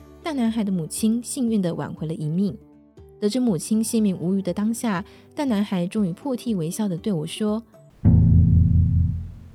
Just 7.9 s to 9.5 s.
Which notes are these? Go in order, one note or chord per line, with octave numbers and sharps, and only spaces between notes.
F1 E2 A2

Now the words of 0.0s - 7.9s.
大男孩的母亲幸运地挽回了一命。得知母亲性命无虞的当下，大男孩终于破涕为笑地对我说